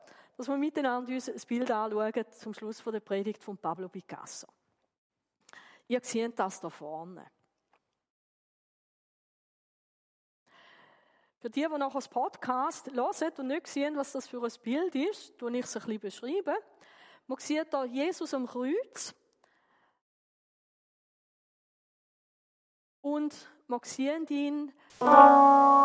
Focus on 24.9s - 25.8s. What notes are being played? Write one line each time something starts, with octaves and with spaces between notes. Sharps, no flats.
B3
D4
C#4